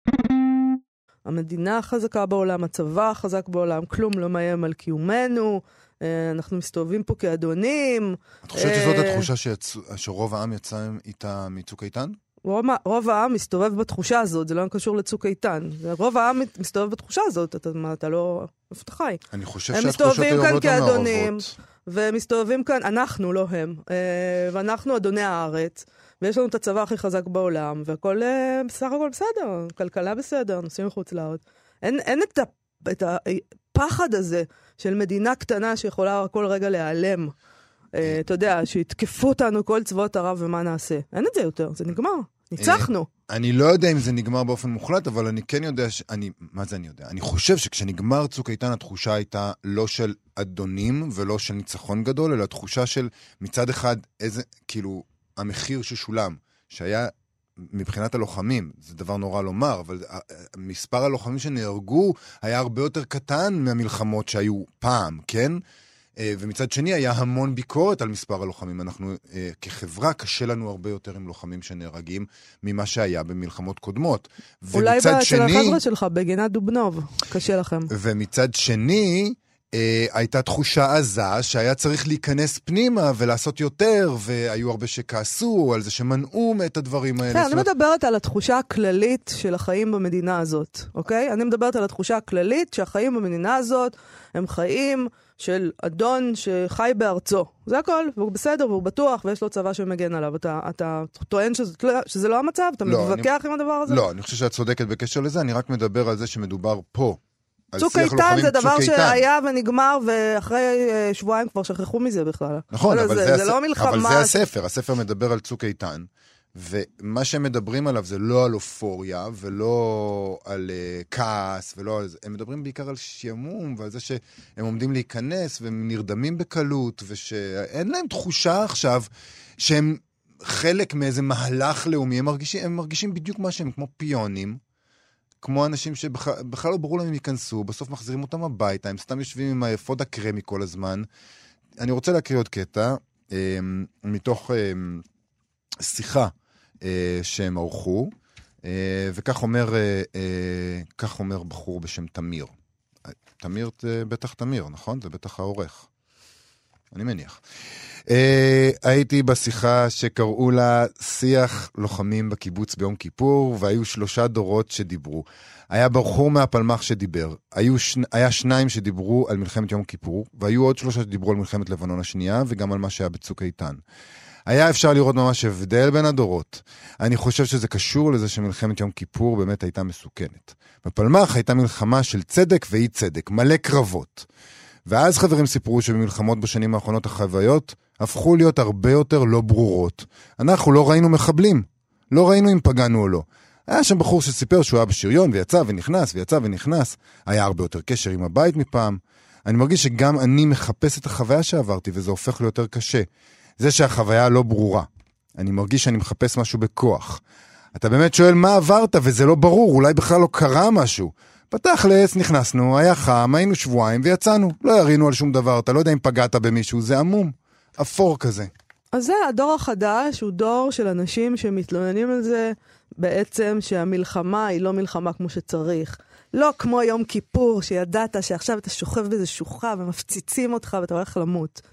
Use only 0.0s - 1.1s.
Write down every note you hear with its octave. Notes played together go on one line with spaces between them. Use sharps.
A#3
C#4
B3
A3
C4